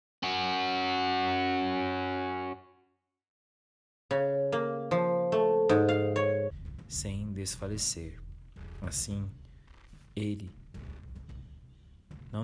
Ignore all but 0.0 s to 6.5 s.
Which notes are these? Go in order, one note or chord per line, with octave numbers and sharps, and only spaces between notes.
C#4 F#4
C#3
A#3
F3
A3
G#2
F5
C#5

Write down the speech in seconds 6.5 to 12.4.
sem desfalecer. Assim, ele não